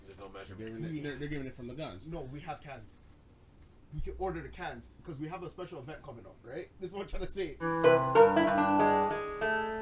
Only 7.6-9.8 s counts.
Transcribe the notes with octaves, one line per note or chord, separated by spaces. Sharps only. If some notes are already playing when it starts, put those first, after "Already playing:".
Already playing: E3
C3 B4
G2 A#4
E4
G2
D4
G#3
G#3
A3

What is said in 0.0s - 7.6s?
There's no They're giving it, Yeah. they're, they're giving it from the guns. No, we have cans. We can order the cans because we have a special event coming up, right? This is what I'm trying to say.